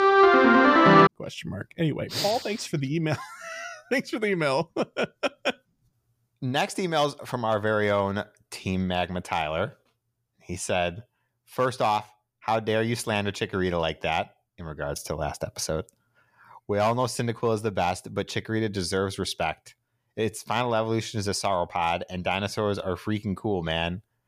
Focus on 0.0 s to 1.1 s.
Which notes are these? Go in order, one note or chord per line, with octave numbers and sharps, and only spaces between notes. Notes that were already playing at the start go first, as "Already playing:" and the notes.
Already playing: G4
F4
C4
A#3
C4
D4
E4
E3 G3 D4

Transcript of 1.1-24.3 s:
Question mark. Anyway, Paul, thanks for the email. thanks for the email. Next emails from our very own Team Magma Tyler. He said, First off, how dare you slander Chikorita like that in regards to last episode? We all know Cyndaquil is the best, but Chikorita deserves respect. Its final evolution is a sauropod, and dinosaurs are freaking cool, man.